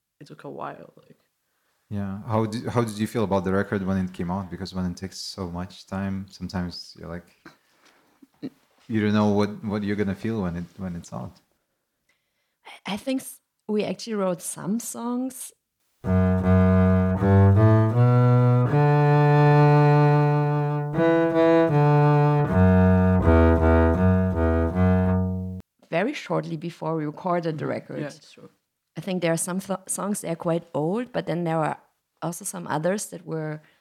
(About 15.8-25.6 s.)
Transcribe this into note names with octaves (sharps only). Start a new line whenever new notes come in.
F#2
F#2
G2
A2
B2
D3
E3
E3
D3
F#2
E2
E2
F#2
E2
F#2